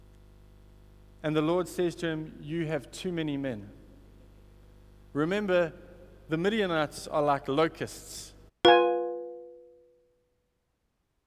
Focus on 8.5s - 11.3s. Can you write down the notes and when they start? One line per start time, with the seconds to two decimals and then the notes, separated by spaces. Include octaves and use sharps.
8.65 F4 B4 G#5